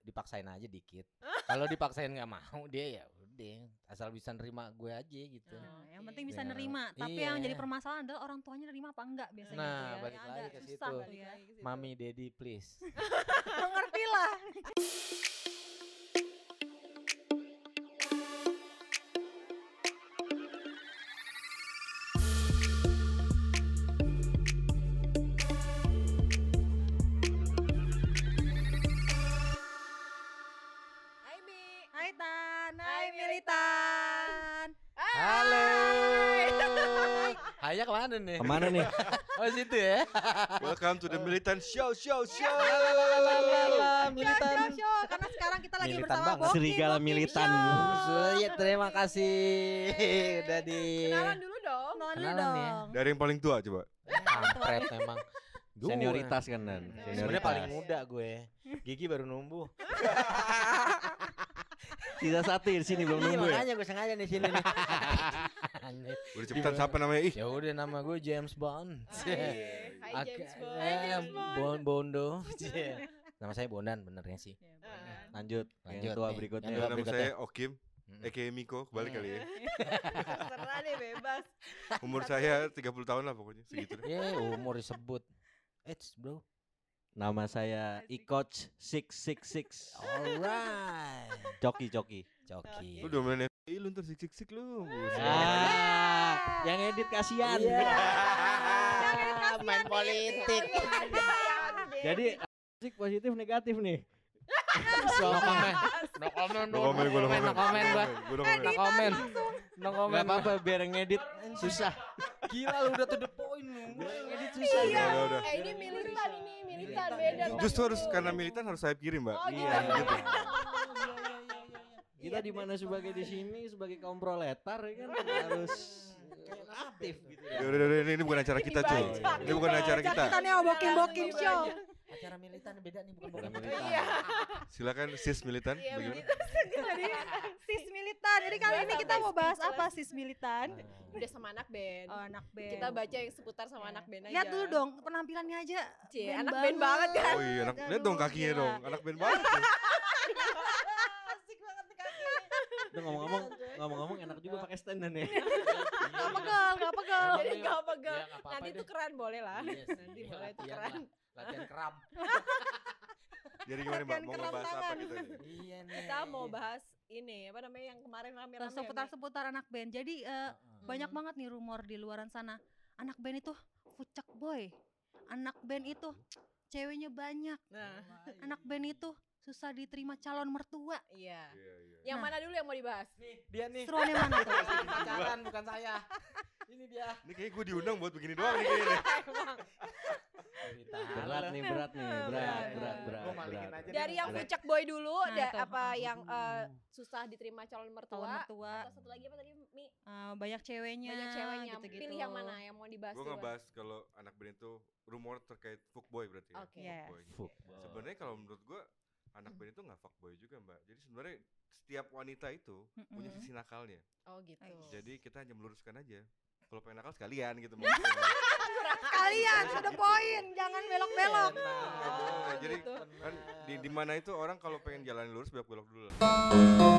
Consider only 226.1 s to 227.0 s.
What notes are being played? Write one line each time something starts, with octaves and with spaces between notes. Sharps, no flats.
A3
G#2
F3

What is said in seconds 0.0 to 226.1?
dipaksain aja dikit. Kalau dipaksain nggak mau dia ya udah asal bisa nerima gue aja gitu. Nah, yang penting bisa Ya. nerima. Tapi Iya. yang jadi permasalahan adalah orang tuanya nerima apa enggak biasanya Nah, tuh ya. balik Yang lagi agak ke susah situ. tuh Balik lagi ke situ. Mami, daddy, please. Ngerti lah. Haya ke mana nih? Ke mana nih? Oh situ ya. Welcome to the Militant Show Show Show. Lalalala, Show, militan. show. Karena sekarang kita lagi Militan bersama. Boki, Serigala militan. Show. Iya, terima kasih udah di Kenalan dulu dong. Kenalan dulu ya. dong. Dari yang paling tua coba. kampret memang. Gue. Senioritas kan dan. Sebenarnya paling muda gue. Gigi baru numbuh. Sisa satu di sini belum Iya, nunggu ya. makanya gue sengaja di sini. Udah cepetan siapa namanya? Ih, ya udah nama gue James Bond. Hai, Hai James Bond. eh, Bon Bondo. Cie. Nama saya Bondan benernya sih. Ah. Lanjut. Lanjut Yang tua berikutnya. Yang nama berikutnya. saya Okim. Eke Miko, kebalik kali ya. Terserah deh bebas. Umur saya 30 tahun lah pokoknya segitu deh. Umur disebut. Eits, bro. Nama saya Ikoch 666. Alright. Coki Coki. Coki. Lu domain Ih, lu ntar sik-sik lu. Buset. Ah, yang edit kasihan. Iya. Main politik. Jadi musik positif negatif nih. No comment. No comment. No comment, gua no comment. No comment gua. Gua no No comment. comment. No Gak comment. apa-apa biar ngedit susah. Gila lu udah to the point lu. Ngedit susah. Iya. Udah, udah. Eh ini militan ini militan beda. Justru harus karena militan harus saya kirim, Mbak. Oh, Iya. gitu. Kita di mana sebagai di sini sebagai kaum proletar ya kan harus aktif gitu Ya ya. udah, udah, ini, ini bukan acara kita, cuy. Ini bukan acara kita. Kita nih Iya, Show. Acara militan beda nih bukan Bukan militan. Iya. Silakan sis militan. Iya, militan. Jadi sis militan. Jadi kali ini kita mau bahas apa sis militan? Udah sama anak band. Oh, anak band. Kita baca yang seputar sama anak band aja. Lihat dulu dong penampilannya aja. Cie, band anak band banget kan. Oh iya, anak, lihat dong kakinya dong. Anak band banget. Asik banget. Itu ngomong-ngomong ngomong-ngomong enak juga pakai standan ya. Gak pegel, gak pegel. Jadi gak pegel. Ya, nggak apa-apa Nanti tukeran boleh lah. Yes, Nanti iya, boleh latihan tukeran. Latihan keram. Jadi gimana, Mbak? Latihan Mau ngebahas apa kita nih? Iya nih. Kita mau bahas ini apa namanya yang kemarin rame-rame. ya? Seputar-seputar anak band. Jadi eh, Heeh. banyak banget nih rumor di luaran sana. Anak band itu fucek boy. Anak band itu ceweknya banyak. Nah, Anak band itu susah diterima calon mertua. iya. Iya, iya. Yang Nah. mana dulu yang mau dibahas? Nih, dia nih. Seruannya mana tuh? Pacaran bukan saya. Ini dia. Ini kayaknya gue diundang buat begini doang nih kayaknya. Berat nih, berat nih, berat, berat, berat. Berat. aja Dari yang fucek boy dulu, Nah, da- apa yang eh, susah diterima calon Calon mertua? mertua. Atau satu lagi apa tadi Mi? eh, banyak ceweknya. Banyak ceweknya. gitu-gitu. Pilih yang mana yang mau dibahas Gue ngebahas kalau anak band itu rumor terkait fuckboy berarti ya. Oke. Yes. Fuckboy. Fuck. Sebenarnya kalau menurut gue anak band itu nggak fuckboy juga mbak. Jadi sebenarnya setiap wanita itu punya sisi nakalnya. Oh gitu. Jadi kita hanya meluruskan aja. Kalau pengen nakal sekalian gitu. Kalian sudah poin, jangan belok-belok. Oh, jadi gitu. kan di, di mana itu orang kalau pengen jalan lurus belok belok dulu